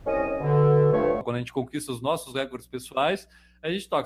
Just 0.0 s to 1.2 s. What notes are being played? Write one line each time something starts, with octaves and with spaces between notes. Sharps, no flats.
C2 C#4 D#5
B2 D3
G2 F3 A3 C#5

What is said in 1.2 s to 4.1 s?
Quando a gente conquista os nossos recordes pessoais, a gente toca.